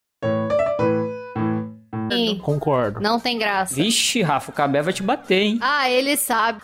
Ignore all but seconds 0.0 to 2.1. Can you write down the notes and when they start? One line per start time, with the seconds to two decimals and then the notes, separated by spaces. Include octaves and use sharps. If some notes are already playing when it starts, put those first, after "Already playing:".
0.23 A2 E3 C#5
0.50 D5
0.59 E5
0.66 D5
0.79 A2 E3 B4
1.35 A2 E3
1.93 A2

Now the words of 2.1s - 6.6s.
Sim, Concordo. não tem graça. Vixe, Rafa, o Cabé vai te bater, hein? Ah, ele sabe.